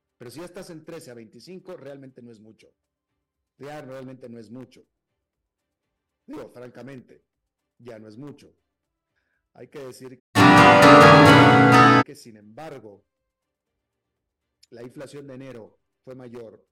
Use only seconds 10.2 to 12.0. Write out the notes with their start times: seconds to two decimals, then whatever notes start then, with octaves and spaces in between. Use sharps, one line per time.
10.35 C3 F3 G3 A#3 D4 F#4
10.56 C3 B3 C5 F5
10.82 C#3 A3 A#3 D4 G4 A4
11.00 G2 D#3 A3 C#4 A#4 G#5
11.25 B2 C#4 F5 F#5 B5
11.72 B3 D#4 E4 A4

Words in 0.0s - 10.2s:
Pero si ya estás en 13 a 25, realmente no es mucho. Ya realmente no es mucho. Digo, francamente, ya no es mucho. Hay que decir